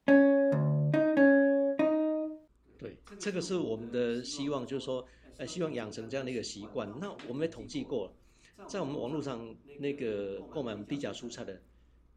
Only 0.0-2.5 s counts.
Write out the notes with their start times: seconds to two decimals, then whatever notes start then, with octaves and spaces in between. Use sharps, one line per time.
0.08 C#4
0.52 D2
0.94 D#4
1.17 C#4
1.79 D#4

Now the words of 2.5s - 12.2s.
对，这个是我们的希望，就是说，呃，希望养成这样的一个习惯。那我们也统计过了，在我们网络上那个购买低价蔬菜的